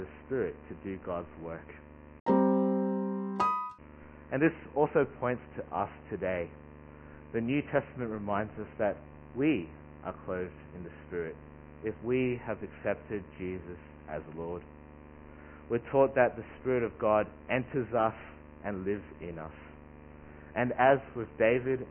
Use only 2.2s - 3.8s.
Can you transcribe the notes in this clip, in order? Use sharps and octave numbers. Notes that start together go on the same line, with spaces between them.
G3 C4 A#5
B5 D#6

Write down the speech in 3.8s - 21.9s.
And this also points to us today. The New Testament reminds us that we are clothed in the Spirit if we have accepted Jesus as Lord. We're taught that the Spirit of God enters us and lives in us. And as with David